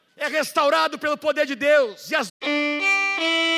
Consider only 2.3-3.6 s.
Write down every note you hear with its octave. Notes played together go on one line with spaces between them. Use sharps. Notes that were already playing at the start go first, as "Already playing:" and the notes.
D4
G4
E4